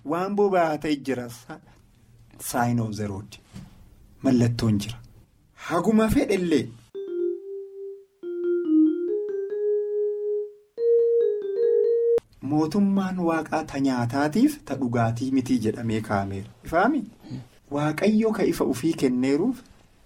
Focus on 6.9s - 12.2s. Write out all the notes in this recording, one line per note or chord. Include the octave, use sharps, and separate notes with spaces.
G4
F4
G4
F4
F4
D#4
F4
G#4
G4
G#4
A#4
A#4
G#4
G4
A#4
G#4
A#4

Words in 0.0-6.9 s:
waan boba'aa ta'e jira sign of the road mallattoon jira. Haguma fedhellee